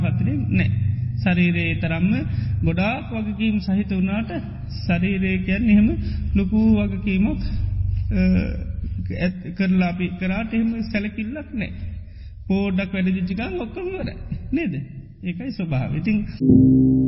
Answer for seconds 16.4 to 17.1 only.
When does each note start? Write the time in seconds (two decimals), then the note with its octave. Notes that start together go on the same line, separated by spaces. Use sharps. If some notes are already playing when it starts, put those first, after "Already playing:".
Already playing: C3 D#3
16.49 C2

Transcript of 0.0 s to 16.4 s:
හතරෙන් නෑ. සරීරයේ තරම්ම ගොඩාක් වගකීම් සහිත වනාට සරීරේකයන් එහෙම ලොකූ වගකීමක් කරලාපි කරාට එහෙම සැලකිල්ලක් නෑ. පෝඩක් වැඩදිචිකා ඔක්කමවර නේද. ඒකයි ස්වභාව ඉතින්